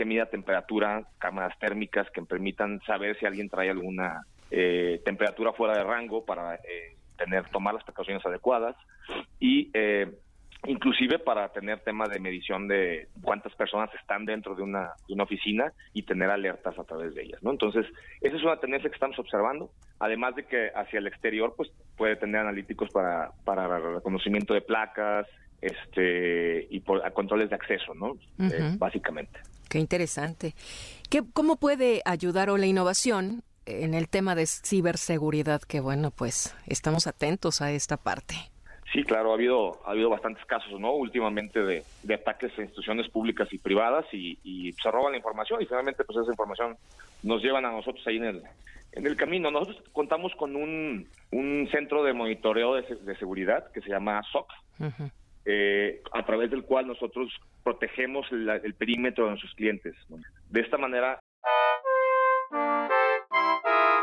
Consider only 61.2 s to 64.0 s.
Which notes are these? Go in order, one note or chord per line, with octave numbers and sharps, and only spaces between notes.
B4 D#5 E5 F#5 A5
C5
A#3 D4
G4 A4 C5
G3 E4 C6
E4 F4 G#4 A#4 E5 D#6